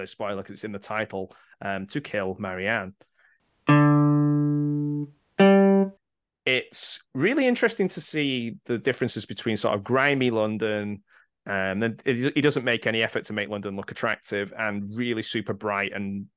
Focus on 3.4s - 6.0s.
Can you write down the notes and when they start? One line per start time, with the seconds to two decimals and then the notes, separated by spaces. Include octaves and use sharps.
3.69 D3
5.40 G3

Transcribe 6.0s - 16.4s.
It's really interesting to see the differences between sort of grimy London. Um, and he doesn't make any effort to make London look attractive and really super bright and